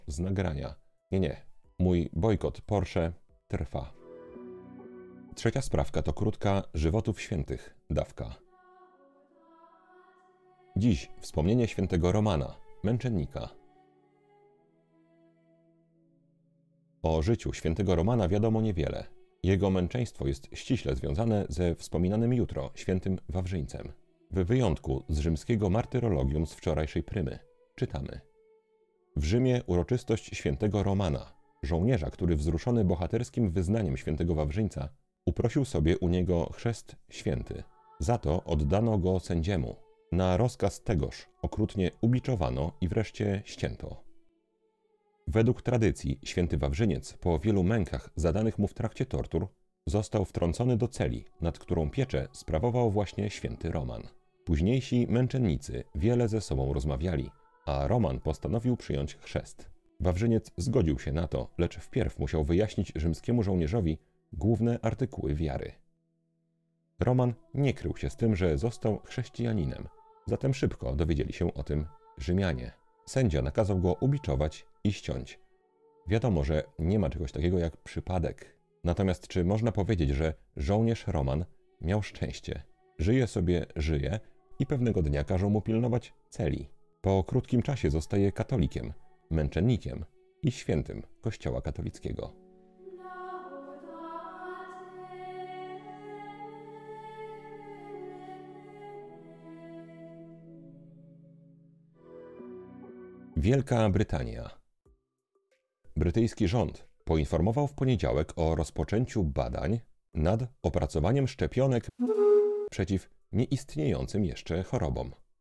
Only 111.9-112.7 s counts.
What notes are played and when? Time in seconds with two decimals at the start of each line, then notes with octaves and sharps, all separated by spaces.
111.99 B3
112.07 A4
112.15 G#4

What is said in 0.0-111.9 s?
z nagrania? Nie, nie. Mój bojkot Porsche trwa. Trzecia sprawka to krótka żywotów świętych dawka. Dziś wspomnienie świętego Romana, męczennika. O życiu świętego Romana wiadomo niewiele. Jego męczeństwo jest ściśle związane ze wspominanym jutro świętym Wawrzyńcem. W wyjątku z rzymskiego martyrologium z wczorajszej prymy czytamy. W Rzymie uroczystość świętego Romana, żołnierza, który wzruszony bohaterskim wyznaniem świętego Wawrzyńca, uprosił sobie u niego chrzest święty. Za to oddano go sędziemu. Na rozkaz tegoż okrutnie ubiczowano i wreszcie ścięto. Według tradycji święty Wawrzyniec po wielu mękach zadanych mu w trakcie tortur został wtrącony do celi, nad którą pieczę sprawował właśnie święty Roman. Późniejsi męczennicy wiele ze sobą rozmawiali, a Roman postanowił przyjąć chrzest. Wawrzyniec zgodził się na to, lecz wpierw musiał wyjaśnić rzymskiemu żołnierzowi główne artykuły wiary. Roman nie krył się z tym, że został chrześcijaninem, zatem szybko dowiedzieli się o tym Rzymianie. Sędzia nakazał go ubiczować i ściąć. Wiadomo, że nie ma czegoś takiego jak przypadek. Natomiast czy można powiedzieć, że żołnierz Roman miał szczęście? Żyje sobie, żyje i pewnego dnia każą mu pilnować celi. Po krótkim czasie zostaje katolikiem, męczennikiem i świętym Kościoła katolickiego. Wielka Brytania. Brytyjski rząd poinformował w poniedziałek o rozpoczęciu badań nad opracowaniem szczepionek